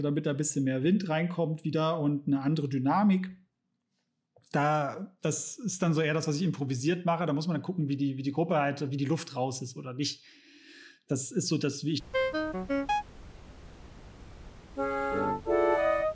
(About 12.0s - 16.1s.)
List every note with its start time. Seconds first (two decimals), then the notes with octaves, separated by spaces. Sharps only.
12.15 C5
12.33 D#4
12.53 F#3
12.69 C#4
12.89 G#5
14.76 C#4 G#4
15.12 G1 A4
15.47 E4 F4 G#4 A4 D5 F#5
15.77 D#5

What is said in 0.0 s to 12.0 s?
damit da ein bisschen mehr Wind reinkommt wieder und eine andere Dynamik da, das ist dann so eher das, was ich improvisiert mache. Da muss man dann gucken, wie die, wie die Gruppe halt, wie die Luft raus ist oder nicht. Das ist so das, wie ich